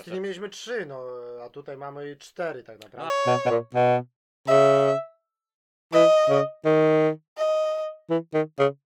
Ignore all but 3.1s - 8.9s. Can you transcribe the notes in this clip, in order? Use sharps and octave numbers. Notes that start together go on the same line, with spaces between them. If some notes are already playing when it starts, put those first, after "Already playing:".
Already playing: C#5
B2
B2
A#2
B2
C#3 E5
E3 D#5
C#3
D#3
D#5
E3
D#3
C#3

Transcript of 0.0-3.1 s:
Destiny mieliśmy trzy, no, a tutaj mamy cztery tak naprawdę.